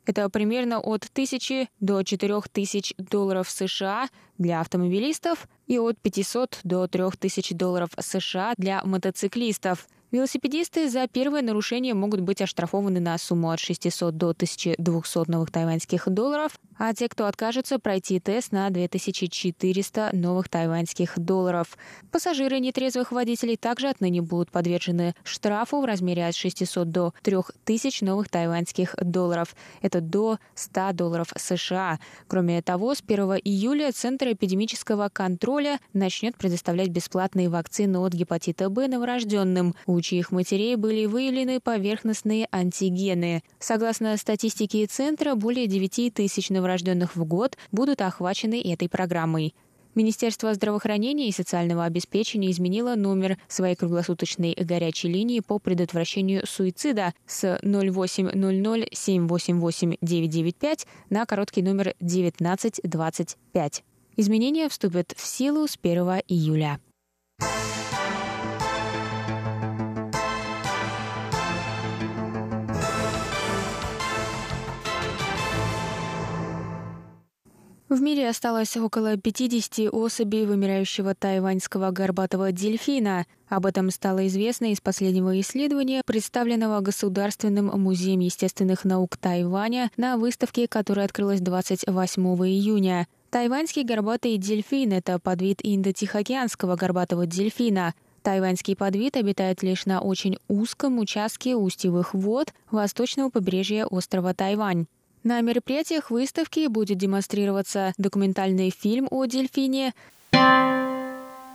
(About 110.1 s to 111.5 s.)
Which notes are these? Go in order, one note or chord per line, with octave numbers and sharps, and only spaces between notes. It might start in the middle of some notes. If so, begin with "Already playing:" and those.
C4 D5 B5 C6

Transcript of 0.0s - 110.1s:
Это примерно от 1000 до 4000 долларов США для автомобилистов и от 500 до 3000 долларов США для мотоциклистов. Велосипедисты за первое нарушение могут быть оштрафованы на сумму от 600 до 1200 новых тайваньских долларов, а те, кто откажется пройти тест на 2400 новых тайваньских долларов. Пассажиры нетрезвых водителей также отныне будут подвержены штрафу в размере от 600 до 3000 новых тайваньских долларов. Это до 100 долларов США. Кроме того, с 1 июля Центр эпидемического контроля начнет предоставлять бесплатные вакцины от гепатита Б новорожденным, у чьих матерей были выявлены поверхностные антигены. Согласно статистике Центра, более 9 тысяч новорожденных в год будут охвачены этой программой. Министерство здравоохранения и социального обеспечения изменило номер своей круглосуточной горячей линии по предотвращению суицида с 0800 788 995 на короткий номер 1925. Изменения вступят в силу с 1 июля. В мире осталось около 50 особей вымирающего тайваньского горбатого дельфина. Об этом стало известно из последнего исследования, представленного Государственным музеем естественных наук Тайваня на выставке, которая открылась 28 июня. Тайваньский горбатый дельфин– это подвид индо-тихоокеанского горбатого дельфина. Тайваньский подвид обитает лишь на очень узком участке устьевых вод восточного побережья острова Тайвань. На мероприятиях выставки будет демонстрироваться документальный фильм о дельфине.